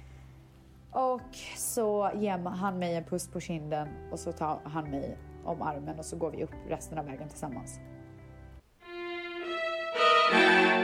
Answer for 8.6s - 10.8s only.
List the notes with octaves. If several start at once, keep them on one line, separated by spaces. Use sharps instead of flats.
F4
E5
A#4 B4 D#5 E5
F#3 A#3 E4 F#4 G5 A5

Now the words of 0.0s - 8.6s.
Och så ger han mig en puss på kinden och så tar han mig om armen och så går vi upp resten av vägen tillsammans.